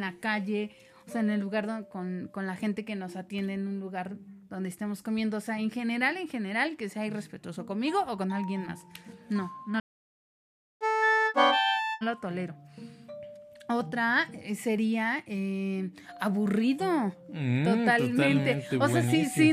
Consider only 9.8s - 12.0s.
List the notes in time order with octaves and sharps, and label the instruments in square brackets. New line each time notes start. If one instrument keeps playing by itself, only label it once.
[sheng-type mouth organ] A4
[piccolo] A6
[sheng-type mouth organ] B3 D4 C#5 [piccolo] G5
[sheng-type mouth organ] A5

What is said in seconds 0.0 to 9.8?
la calle, o sea, en el lugar con, con la gente que nos atiende en un lugar donde estemos comiendo, o sea, en general, en general, que sea irrespetuoso conmigo o con alguien más. No, no